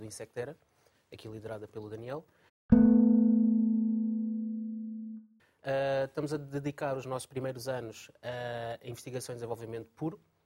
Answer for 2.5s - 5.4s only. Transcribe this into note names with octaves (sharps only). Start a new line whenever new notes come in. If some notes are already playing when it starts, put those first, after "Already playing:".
A3 B3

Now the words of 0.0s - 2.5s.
do Insectera, aqui liderada pelo Daniel.